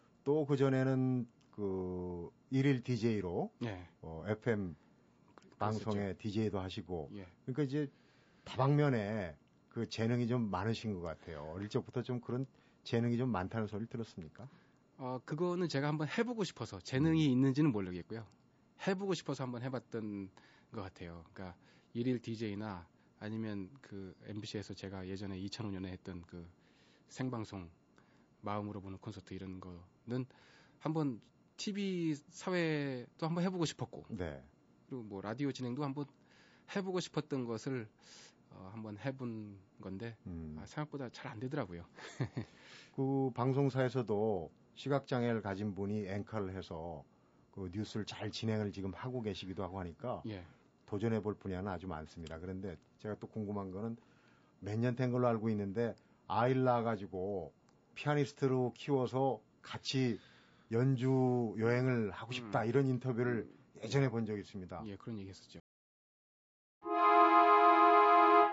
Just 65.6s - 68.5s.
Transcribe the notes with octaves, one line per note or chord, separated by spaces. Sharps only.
E4 F4 G#4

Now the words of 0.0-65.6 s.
또그 전에는 그 일일 DJ로 예. 어, FM 방송의 DJ도 하시고 예. 그러니까 이제 다방면에 그 재능이 좀 많으신 것 같아요. 어릴 적부터 좀 그런 재능이 좀 많다는 소리를 들었습니까? 어, 그거는 제가 한번 해보고 싶어서 재능이 음. 있는지는 모르겠고요. 해보고 싶어서 한번 해봤던 것 같아요. 그러니까 일일 DJ나 아니면 그 MBC에서 제가 예전에 2005년에 했던 그 생방송 마음으로 보는 콘서트 이런 거는 한번 TV 사회도 한번 해보고 싶었고 네. 그리고 뭐 라디오 진행도 한번 해보고 싶었던 것을 어, 한번 해본 건데 음. 아, 생각보다 잘 안 되더라고요. 그 방송사에서도 시각 장애를 가진 분이 앵커를 해서 그 뉴스를 잘 진행을 지금 하고 계시기도 하고 하니까 예. 도전해 볼 분야는 아주 많습니다. 그런데 제가 또 궁금한 거는 몇 년 된 걸로 알고 있는데 아이를 낳아가지고 피아니스트로 키워서 같이 연주 여행을 하고 싶다 음. 이런 인터뷰를 예전에 본 적이 있습니다. 예, 그런 얘기 했었죠.